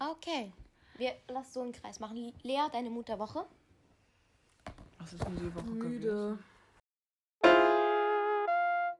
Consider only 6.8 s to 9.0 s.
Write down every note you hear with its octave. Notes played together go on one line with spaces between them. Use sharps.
E4 F4 G#4 C5
F5